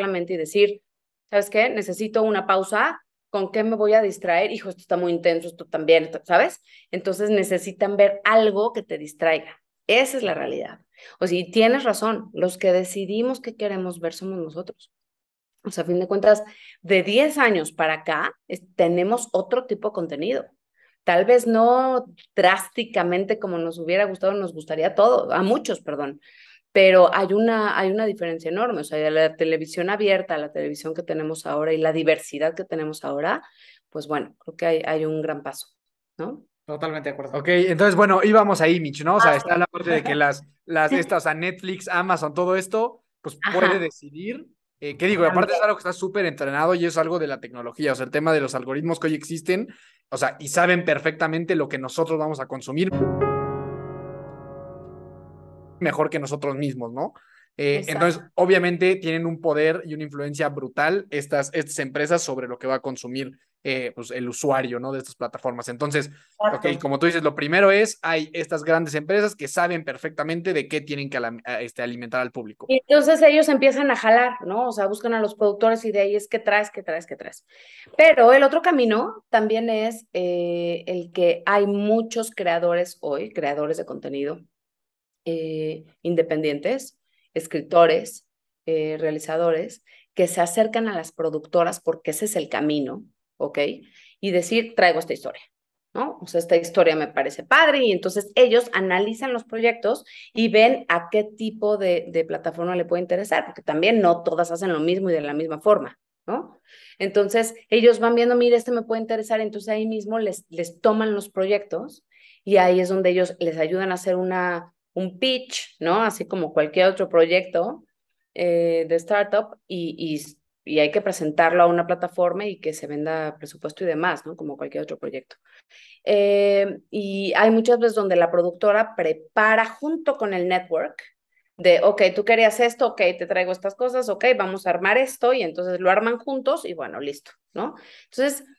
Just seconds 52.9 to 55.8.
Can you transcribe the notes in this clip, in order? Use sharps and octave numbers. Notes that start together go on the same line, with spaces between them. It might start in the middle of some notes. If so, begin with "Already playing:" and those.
Already playing: G#1 F#2 C#3 C#4
F#4
G#4